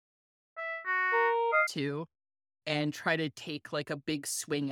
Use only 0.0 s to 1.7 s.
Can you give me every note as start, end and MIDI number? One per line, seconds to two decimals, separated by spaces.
0.58 0.77 76
0.86 1.29 66
1.12 1.51 70
1.53 1.61 75
1.53 1.64 77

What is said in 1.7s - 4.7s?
to and try to take like a big swing